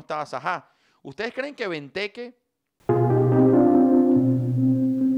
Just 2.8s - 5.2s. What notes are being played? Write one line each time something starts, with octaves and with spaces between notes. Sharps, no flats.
B2 F4 G#4
D#4 G4
C4 D#4 G4
D4 F4
C4
B2
C4
C4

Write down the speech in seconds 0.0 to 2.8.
estaba Sajá. ¿Ustedes creen que Venteque,